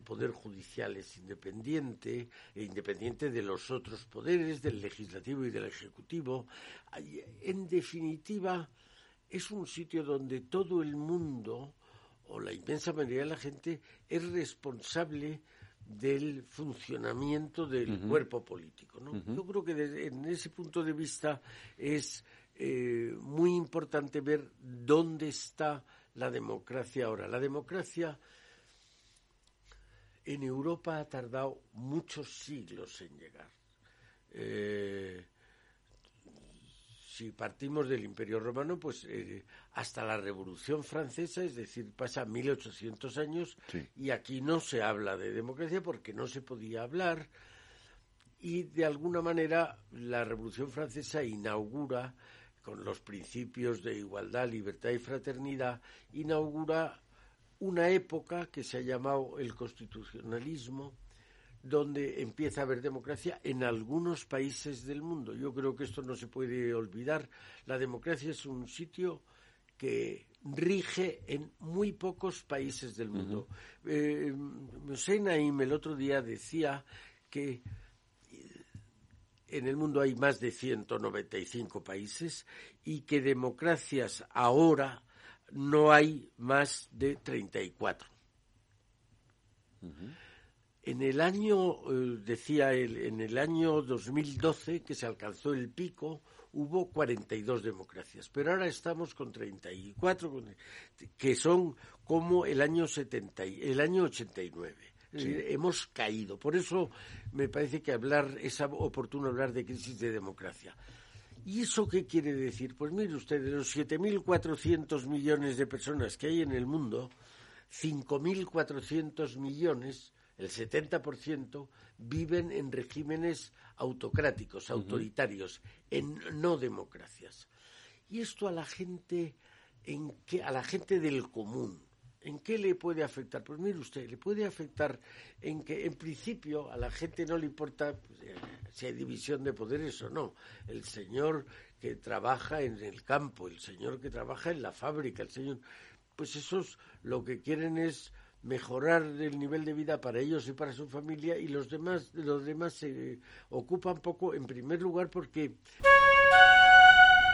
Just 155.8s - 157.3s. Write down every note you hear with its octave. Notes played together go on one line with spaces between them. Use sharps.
C#5
F#5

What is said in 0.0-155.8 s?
poder judicial es independiente, e independiente de los otros poderes, del legislativo y del ejecutivo. En definitiva, es un sitio donde todo el mundo, o la inmensa mayoría de la gente, es responsable del funcionamiento del cuerpo político. ¿no? Yo creo que desde- en ese punto de vista es eh, muy importante ver dónde está la democracia ahora. La democracia en Europa ha tardado muchos siglos en llegar. Eh, si partimos del Imperio Romano, pues eh, hasta la Revolución Francesa, es decir, pasa 1800 años Sí. y aquí no se habla de democracia porque no se podía hablar y de alguna manera la Revolución Francesa inaugura con los principios de igualdad, libertad y fraternidad, inaugura una época que se ha llamado el constitucionalismo, donde empieza a haber democracia en algunos países del mundo. Yo creo que esto no se puede olvidar. La democracia es un sitio que rige en muy pocos países del mundo. Eh, Moshe Naim el otro día decía que en el mundo hay más de 195 países y que democracias ahora no hay más de 34. En el año, eh, decía él, en el año 2012, que se alcanzó el pico, hubo 42 democracias, pero ahora estamos con 34, con- que son como el año 70, y- el año 89. Decir, hemos caído. Por eso me parece que hablar es oportuno hablar de crisis de democracia. ¿Y eso qué quiere decir? Pues mire usted, de los 7.400 millones de personas que hay en el mundo, 5.400 millones, el 70%, viven en regímenes autocráticos, autoritarios, en no democracias. Y esto a la gente, en qué, a la gente del común, ¿En qué le puede afectar? Pues mire usted, le puede afectar en que, en principio, a la gente no le importa pues, eh, si hay división de poderes o no. El señor que trabaja en el campo, el señor que trabaja en la fábrica, el señor. Pues esos lo que quieren es mejorar el nivel de vida para ellos y para su familia y los demás los demás se ocupan poco en primer lugar porque